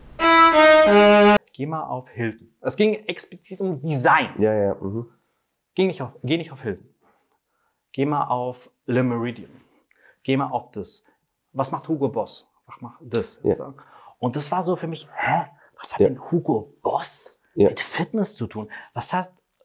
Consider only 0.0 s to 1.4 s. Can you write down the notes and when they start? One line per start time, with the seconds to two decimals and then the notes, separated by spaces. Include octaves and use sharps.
0.20 E4
0.54 D#4
0.89 G#3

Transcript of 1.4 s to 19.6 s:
Geh mal auf Hilton. Es ging explizit um Design. Ja, ja. Mhm. Geh nicht auf, geh nicht auf Hilton. Geh mal auf Le Meridian. Geh mal auf das. Was macht Hugo Boss? Was macht das? Ja. Und das war so für mich, hä? Was hat Ja. denn Hugo Boss Ja. mit Fitness zu tun? Was hat